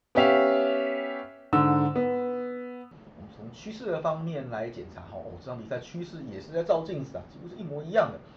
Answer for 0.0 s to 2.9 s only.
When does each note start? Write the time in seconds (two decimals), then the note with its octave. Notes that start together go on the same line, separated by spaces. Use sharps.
0.15 B3 C#4 G4 E5 F5
1.53 G#2 D3 E6
1.96 B3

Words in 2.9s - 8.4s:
我们从趋势的方面来检查，哈，哦，这场比赛趋势也是在照镜子啊，几乎是一模一样的。